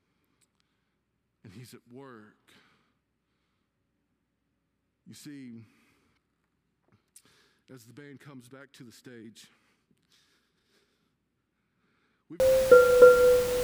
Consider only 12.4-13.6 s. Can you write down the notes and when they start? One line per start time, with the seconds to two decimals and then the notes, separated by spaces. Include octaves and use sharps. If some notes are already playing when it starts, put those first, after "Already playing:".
Already playing: C5
12.71 B4
13.02 B4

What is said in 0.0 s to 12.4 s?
And He's at work. You see, as the band comes back to the stage, we've